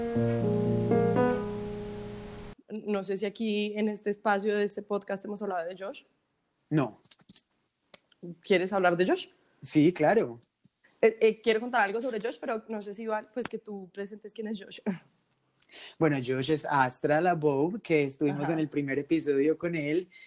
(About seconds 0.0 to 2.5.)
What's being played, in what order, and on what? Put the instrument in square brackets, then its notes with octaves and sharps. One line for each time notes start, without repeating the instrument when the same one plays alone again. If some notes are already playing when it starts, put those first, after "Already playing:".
Already playing: [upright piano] A#3
[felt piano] A#2
F3 G#3
A#2
[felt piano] F3 G#3 [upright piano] A#3
[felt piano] G#3 [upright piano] B3